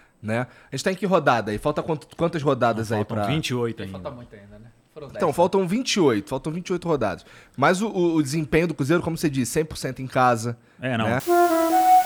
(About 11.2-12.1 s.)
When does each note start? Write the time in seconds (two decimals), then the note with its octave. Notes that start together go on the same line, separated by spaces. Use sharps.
11.27 F4
11.49 E4
11.71 F#5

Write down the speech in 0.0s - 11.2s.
né? A gente tá em que rodada aí? Falta quant- quantas rodadas aí Faltam pra. 28 ainda. Falta muito ainda, né? Foram 10. Então, faltam 28, faltam 28 rodadas. Mas o, o- o desempenho do Cruzeiro, como você disse, 100% em casa. É, não, né?